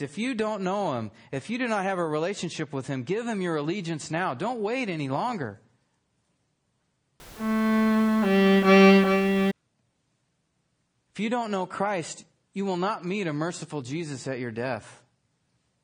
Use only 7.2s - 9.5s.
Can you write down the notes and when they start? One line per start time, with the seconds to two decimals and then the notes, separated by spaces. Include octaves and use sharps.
7.39 A3
8.23 G3
8.64 G3
9.06 G3